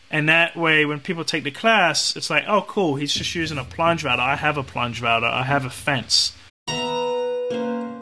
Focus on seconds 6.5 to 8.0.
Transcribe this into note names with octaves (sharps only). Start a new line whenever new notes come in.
B3 B4 E5 F#5 A#5
A#3 C#4 C5